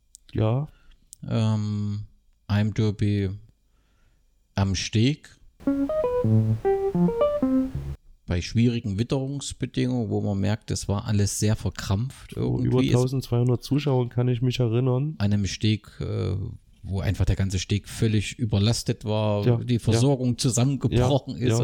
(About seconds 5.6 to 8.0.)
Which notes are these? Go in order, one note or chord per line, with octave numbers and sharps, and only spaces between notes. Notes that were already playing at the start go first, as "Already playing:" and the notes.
C#4
D#5
B4
A2
G4
F3
A#4
D5
C4
C#2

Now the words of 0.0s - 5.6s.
Ja, Ähm, einem Derby am Steg